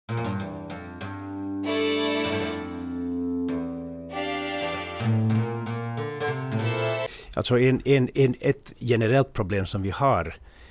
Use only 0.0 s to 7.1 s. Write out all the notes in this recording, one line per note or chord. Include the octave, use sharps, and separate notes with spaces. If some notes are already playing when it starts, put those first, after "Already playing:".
A#2
F2
G2
E2
F2
G2
A3 E4 A4 D5
F2
G2
F2
E2
D4 G4 D5 F5
E2
F2
A#2
A2
C3
A#2
A#2
D3
D3
C3
A2
A#2 E4 A4 C5 E5